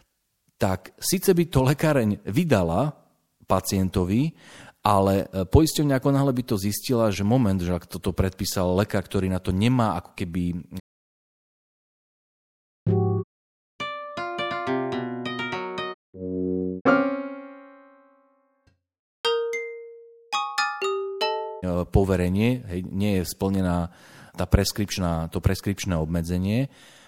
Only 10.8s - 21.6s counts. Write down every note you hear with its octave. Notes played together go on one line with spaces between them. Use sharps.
G#2 F3 F#4 G4
D5
F4
D5
F4
C3
B2
D#5
A#4
F#3
D#5
F#2
C4 C#4 D6 F6
A#4 A#5 D#6 G6 F7
C7
G#5 C#6 D#6
G#5 D6 D#6 F6 A6
G4 D#6
A4 D#5 A5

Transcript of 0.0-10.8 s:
tak síce by to lekáreň vydala pacientovi, ale e, poisťovňa ako náhle by to zistila, že moment, že ak toto predpísal lekár, ktorý na to nemá ako keby e,